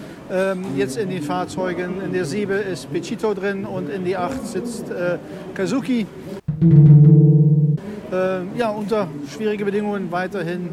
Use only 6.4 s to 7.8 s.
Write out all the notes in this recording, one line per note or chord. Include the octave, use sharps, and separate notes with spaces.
D#3
E3
D3
D#3
D3
D#3
E3